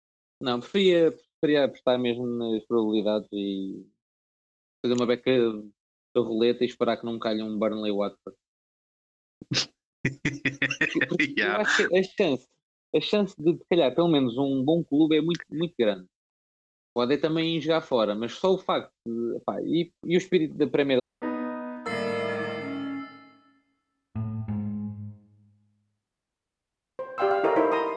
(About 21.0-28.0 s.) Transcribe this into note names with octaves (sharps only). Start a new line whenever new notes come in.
B3 D#4
A2 D#3 G3 A#3 E6 A6 C7
C#4
A2
G#2
C5
G4 D5 F5 G5 C6 E6
F5 E6
E4 A4 A#4 C#5 D#5
D#4 E4 C5 C#5
A#5 C6 D#6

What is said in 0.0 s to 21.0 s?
Não, preferia, preferia apostar mesmo nas probabilidades e fazer uma beca a roleta e esperar que não calhe um Burnley Watford. Yeah. Acho que a chance, a chance de, de calhar, pelo menos um bom clube é muito, muito grande. Pode também jogar fora, mas só o facto de, e, e o espírito da Premier